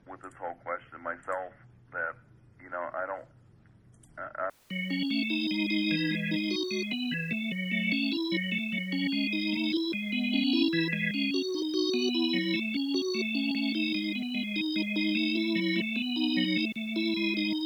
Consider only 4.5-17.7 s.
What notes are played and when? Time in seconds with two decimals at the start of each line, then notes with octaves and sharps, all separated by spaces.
4.70 F#3
4.90 C#4
5.10 A3
5.30 D#4
5.51 G#3
5.70 D#4
5.91 E3
6.11 G#3
6.31 D#4
6.51 F#4
6.71 G#3
6.91 B3
7.12 E3
7.31 A3
7.51 F#3
7.71 A3
7.92 C#4
8.12 E4
8.32 F#3
8.52 A3
8.72 F#3
8.92 C#4
9.12 G#3
9.33 D#4
9.52 A3
9.73 E4
9.93 G#3
10.12 B3
10.33 C#4
10.53 E4
10.73 E3
10.93 G#3
11.14 C#4
11.34 F#4
11.54 D#4
11.74 F#4
11.94 B3
12.14 E4
12.33 F#3
12.54 A3
12.74 C#4
12.94 F#4
13.14 A3
13.35 C#4
13.55 A3
13.75 D#4
13.95 G#3
14.15 B3
14.35 G#3
14.56 D#4
14.76 G#3
14.96 D#4
15.15 A3
15.35 E4
15.56 F#3
15.76 A3
15.96 B3
16.16 D#4
16.37 F#3
16.56 A3
16.76 A3
16.96 E4
17.17 G#3
17.37 D#4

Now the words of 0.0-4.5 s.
with this whole question myself that, you know, I don't, I